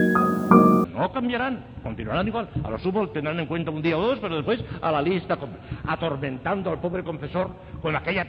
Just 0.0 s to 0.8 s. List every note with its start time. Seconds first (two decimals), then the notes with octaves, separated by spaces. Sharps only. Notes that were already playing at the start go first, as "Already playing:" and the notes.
Already playing: F#3 A#3 D#4 G#6
0.15 D#6
0.51 F#3 A#3 D#4 D6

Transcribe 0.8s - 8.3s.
No cambiarán, continuarán igual. A lo sumo tendrán en cuenta un día o dos, pero después a la lista, atormentando al pobre confesor con aquella